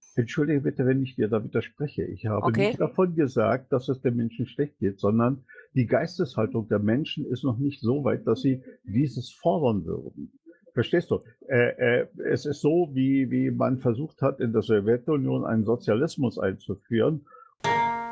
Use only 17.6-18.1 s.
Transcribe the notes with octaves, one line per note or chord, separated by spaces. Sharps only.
A#3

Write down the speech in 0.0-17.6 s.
Entschuldige bitte, wenn ich dir da widerspreche. Ich habe okay. nicht davon gesagt, dass es den Menschen schlecht geht, sondern die Geisteshaltung der Menschen ist noch nicht so weit, dass sie dieses fordern würden. Verstehst du? Äh, äh, es ist so, wie, wie man versucht hat, in der Sowjetunion einen Sozialismus einzuführen.